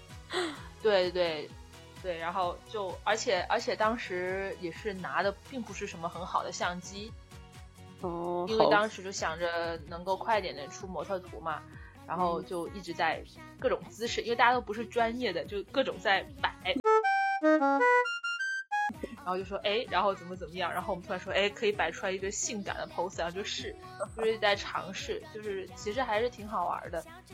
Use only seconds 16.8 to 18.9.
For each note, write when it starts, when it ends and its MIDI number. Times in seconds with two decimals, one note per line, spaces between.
16.86 16.97 69
17.04 17.36 79
17.43 17.55 63
17.60 17.77 61
17.80 18.00 71
18.05 18.17 89
18.24 18.36 89
18.40 18.59 91
18.72 18.87 80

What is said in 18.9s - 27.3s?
然后就说哎，然后怎么怎么样，然后我们突然说哎，可以摆出来一个性感的 pose，然后就试，就是在尝试，就是其实还是挺好玩的。